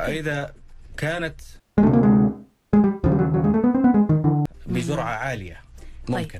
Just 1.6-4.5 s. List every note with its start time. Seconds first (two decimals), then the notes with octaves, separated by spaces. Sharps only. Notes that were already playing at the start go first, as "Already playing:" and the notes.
1.78 G#3
1.83 D2 A3
1.87 C3
1.93 A#3
2.03 G#3
2.73 G#3
2.84 G3
3.04 D#2 C#3 F3
3.12 G3
3.19 F#3
3.34 F#3
3.44 G#3
3.54 A3
3.64 B3
3.74 C4
3.84 B3
3.94 G#3
4.09 D#3
4.24 D3 E3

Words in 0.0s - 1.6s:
إذا كانت